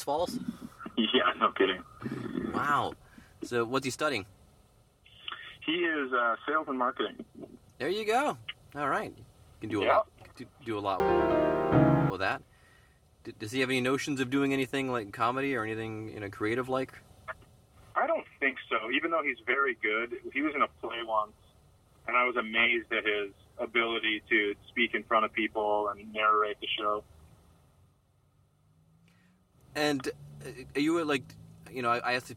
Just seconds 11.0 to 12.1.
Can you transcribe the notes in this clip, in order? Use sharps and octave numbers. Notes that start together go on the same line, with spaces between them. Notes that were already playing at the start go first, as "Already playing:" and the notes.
Already playing: D#2 D#3 F#3 G4 A#4 C5
F4
E4
D#4
D2 C#3 E3 D#4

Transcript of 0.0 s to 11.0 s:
Falls? yeah no kidding. Wow. So what's he studying? He is uh, sales and marketing. There you go. All right, you can do a Yeah. lot. Do, do a lot